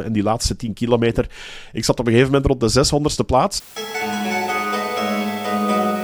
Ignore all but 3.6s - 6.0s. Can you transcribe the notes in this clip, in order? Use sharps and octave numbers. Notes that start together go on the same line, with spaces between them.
A3 E5 G#5
F#5 A5
G#2
G#5 B5
F#3
F#5 A5
G#2 D#5 F#5
A3 B4 D#5
G#2 C#5 E5
A3
G#2 B4 D#5
F#3 B4 D#5